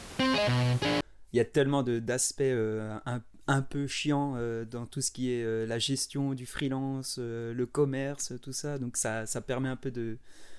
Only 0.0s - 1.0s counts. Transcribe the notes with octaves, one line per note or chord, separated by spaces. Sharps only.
C4
G#4 D#5
B2
D4 G#4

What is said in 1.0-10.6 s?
Il y a tellement d'aspects euh, un, un, peu chiants euh, dans tout ce qui est euh, la gestion du freelance, le commerce, tout ça. Donc ça, ça permet un peu de